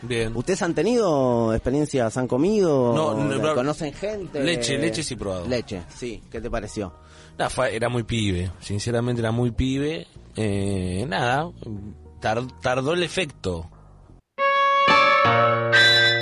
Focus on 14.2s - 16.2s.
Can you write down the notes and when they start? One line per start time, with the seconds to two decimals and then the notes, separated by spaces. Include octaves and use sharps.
14.39 C#5
14.88 D5 A5 E6
15.25 A#2
15.72 G6 A6 B6